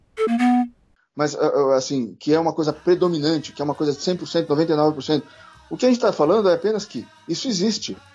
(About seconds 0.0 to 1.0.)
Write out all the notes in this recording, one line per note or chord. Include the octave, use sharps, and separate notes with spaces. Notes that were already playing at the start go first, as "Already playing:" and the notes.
A4
A#3
B3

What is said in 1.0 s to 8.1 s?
Mas, ah, ah, assim, que é uma coisa predominante, que é uma coisa de 100%, 99%. O que a gente está falando é apenas que isso existe.